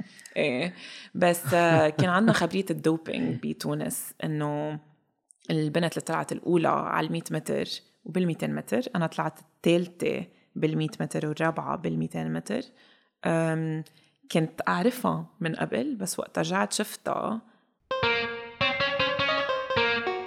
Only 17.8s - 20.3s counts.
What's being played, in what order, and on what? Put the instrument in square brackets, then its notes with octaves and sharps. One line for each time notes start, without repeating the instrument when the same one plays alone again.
[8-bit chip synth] C5
[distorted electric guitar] A#3 [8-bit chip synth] A#4
[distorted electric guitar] C4 [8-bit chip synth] C#5
[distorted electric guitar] C#4 [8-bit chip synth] C#5
[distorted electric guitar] C#4 [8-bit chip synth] C5
[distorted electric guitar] C#4 [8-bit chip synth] C#5
[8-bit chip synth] D#5
C#5
C5
C5
[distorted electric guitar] A#3 [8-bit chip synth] A#4
[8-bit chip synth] F#4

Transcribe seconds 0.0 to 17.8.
إيه. بس آه، كان عندنا خبرية ال doping بتونس إنه البنت اللي طلعت الأولى على ال 100 متر وبال 200 متر. أنا طلعت الثالثه بال 100 متر والرابعة بال 200 متر كنت أعرفها من قبل بس وقت رجعت شفتها.